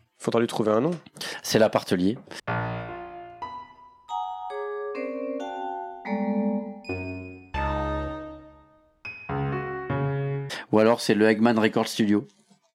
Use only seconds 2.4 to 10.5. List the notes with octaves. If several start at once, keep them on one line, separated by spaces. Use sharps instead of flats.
A#1
F4
B5
F#5 G#5 A#5 D#6
G#4 C#5 D6
C4 C#4 A#4 C5 D5
F#4 F5 G5 A5
G3 G#3 A#3 B3 A4 D5
F#2 D#7
C#2 D#4 A5
D#7
C#2
F#4
C#3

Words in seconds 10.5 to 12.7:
Ou alors c'est le Eggman Record Studio.